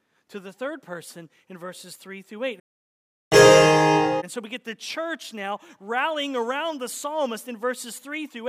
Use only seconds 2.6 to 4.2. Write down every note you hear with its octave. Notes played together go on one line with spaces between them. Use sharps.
D#3 G#4 C5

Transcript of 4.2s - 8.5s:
And so we get the church now rallying around the psalmist in verses 3 through